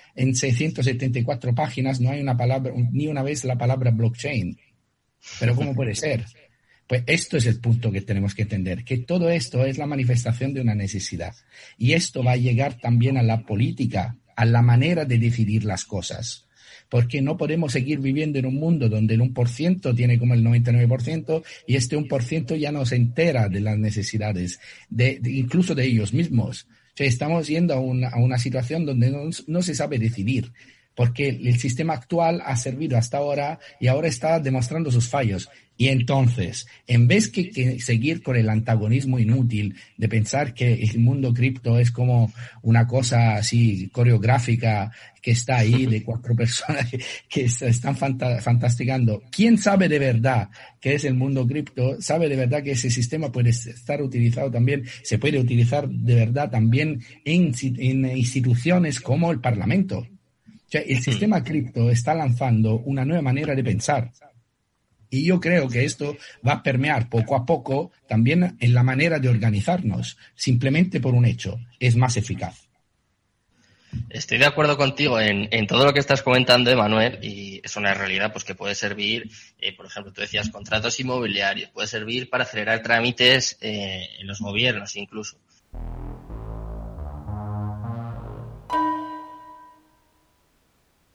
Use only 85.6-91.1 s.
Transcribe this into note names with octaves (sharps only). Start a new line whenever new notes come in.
E1
A1
D2
G#2
A#2
G#1
D#4 B5